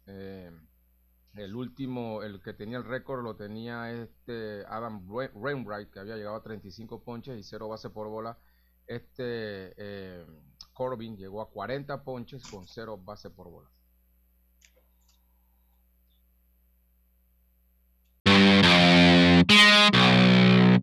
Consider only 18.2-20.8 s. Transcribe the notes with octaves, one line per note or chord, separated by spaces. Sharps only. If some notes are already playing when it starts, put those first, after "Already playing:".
G2
F2
G#3
B1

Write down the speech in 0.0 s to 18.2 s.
Eh, el último, el que tenía el récord lo tenía este Adam Rainwright, que había llegado a 35 ponches y cero base por bola. Este eh, Corbin llegó a 40 ponches con cero base por bola.